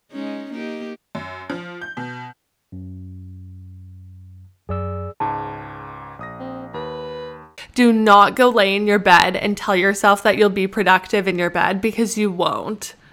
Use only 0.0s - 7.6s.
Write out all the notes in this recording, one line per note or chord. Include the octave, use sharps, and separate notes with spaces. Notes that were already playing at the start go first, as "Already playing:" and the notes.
G#3 C#4 D#4
A#3 D#4 G4
F#2
F3
G6
B2
F#2
F#2 G#4 D5 E6
C#2 G#2 A5
A#1 D#6 A#6
C4
D#2 B4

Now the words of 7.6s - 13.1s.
do not go lay in your bed and tell yourself that you'll be productive in your bed because you won't.